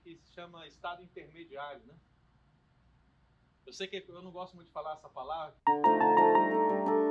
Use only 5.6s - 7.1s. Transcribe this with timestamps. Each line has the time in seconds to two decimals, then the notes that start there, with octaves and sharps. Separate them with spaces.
5.67 D3 A#5
5.84 F3 A3 D#4 A#5
6.01 D3 A5
6.17 F3 A3 D#4 A#5
6.35 G3 A#5
6.51 D4 A4
6.69 G3
6.86 D4 A4